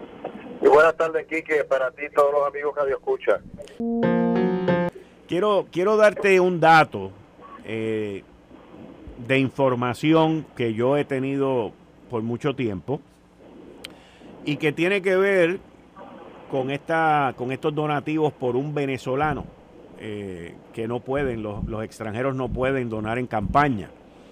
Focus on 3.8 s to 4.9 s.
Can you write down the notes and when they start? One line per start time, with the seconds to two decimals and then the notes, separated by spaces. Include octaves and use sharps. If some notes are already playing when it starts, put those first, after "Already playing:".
Already playing: A#3
4.03 F3
4.35 F#3
4.68 F3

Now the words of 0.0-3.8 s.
Y buenas tardes, Quique, para ti y todos los amigos que radio escuchan.